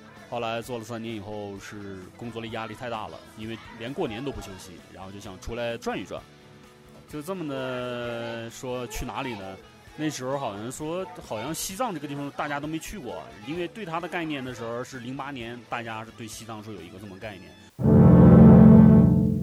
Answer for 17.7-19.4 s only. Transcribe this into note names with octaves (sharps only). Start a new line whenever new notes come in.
F1 D2 G2 A3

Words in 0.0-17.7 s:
后来做了三年以后，是工作的压力太大了，因为连过年都不休息，然后就想出来转一转，就这么的说去哪里呢？那时候好像说，好像西藏这个地方大家都没去过，因为对它的概念的时候是零八年，大家是对西藏说有一个这么概念，